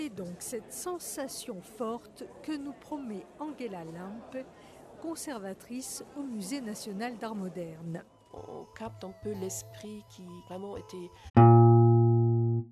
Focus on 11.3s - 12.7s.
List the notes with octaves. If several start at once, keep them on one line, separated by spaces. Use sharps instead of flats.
A#2